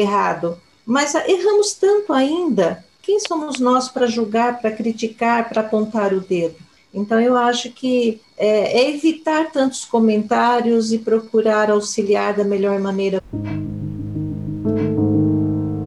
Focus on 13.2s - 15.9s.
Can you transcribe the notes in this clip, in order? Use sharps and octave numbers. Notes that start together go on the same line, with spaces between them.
G#2 D#4
D#3
G#2
D#3
G#2
D#3
G#2
D#3
G#2 A3
D#3
G#2
D#3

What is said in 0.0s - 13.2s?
errado, mas erramos tanto ainda. Quem somos nós para julgar, para criticar, para apontar o dedo? Então, eu acho que é, é, evitar tantos comentários e procurar auxiliar da melhor maneira